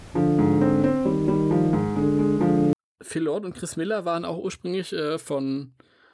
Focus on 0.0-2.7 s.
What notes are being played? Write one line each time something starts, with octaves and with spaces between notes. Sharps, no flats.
D3 F3
G#2
C4
C4
D#3 G3
G3
F3
G#2
D3 G#3
G#3
D3 F3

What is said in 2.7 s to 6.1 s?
Phil Lord und Chris Miller waren auch ursprünglich äh, von